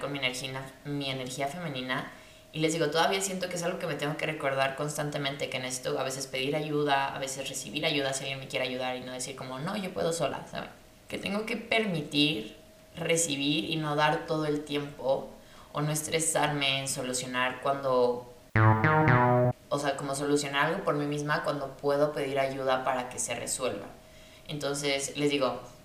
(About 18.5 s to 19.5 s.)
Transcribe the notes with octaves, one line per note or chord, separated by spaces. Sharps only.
A2
D#3
B2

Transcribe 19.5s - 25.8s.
o sea, como solucionar algo por mí misma cuando puedo pedir ayuda para que se resuelva. Entonces, les digo,